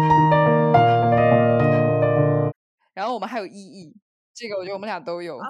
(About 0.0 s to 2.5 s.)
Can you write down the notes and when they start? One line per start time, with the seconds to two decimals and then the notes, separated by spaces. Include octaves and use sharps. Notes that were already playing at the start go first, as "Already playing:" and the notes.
Already playing: D#3 A#5
0.10 A#5
0.18 D#3
0.31 D5
0.46 A#3
0.74 A#2 F5
1.02 A#3
1.12 D5
1.17 D#5
1.31 A#2
1.60 D3 D#5
1.88 A#3
2.02 D5
2.16 D3